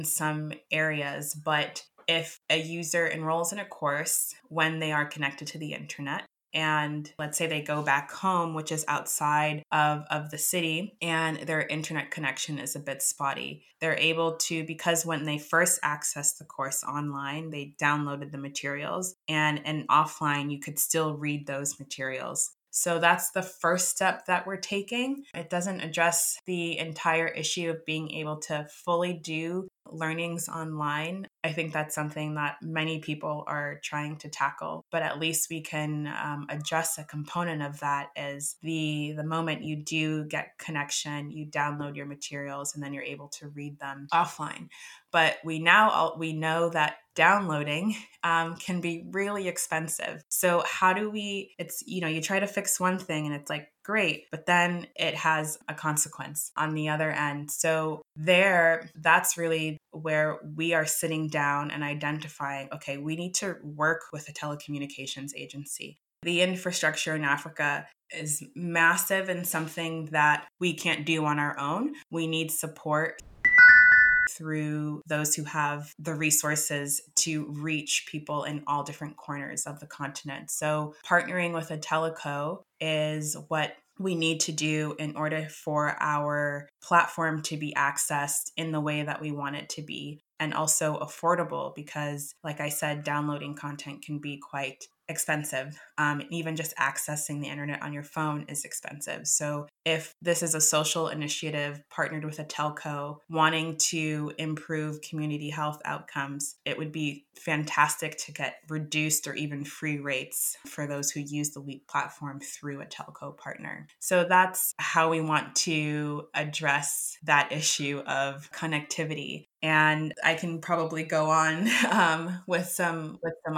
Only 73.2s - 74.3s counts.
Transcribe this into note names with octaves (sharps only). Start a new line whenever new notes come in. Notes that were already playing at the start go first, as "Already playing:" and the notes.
B6
F#6
A6
A6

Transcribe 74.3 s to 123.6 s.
through those who have the resources to reach people in all different corners of the continent. So, partnering with a telco is what we need to do in order for our platform to be accessed in the way that we want it to be and also affordable because like i said downloading content can be quite expensive. Um, even just accessing the internet on your phone is expensive. So, if this is a social initiative partnered with a telco wanting to improve community health outcomes, it would be fantastic to get reduced or even free rates for those who use the Leap platform through a telco partner. So, that's how we want to address that issue of connectivity and I can probably go on um, with some with some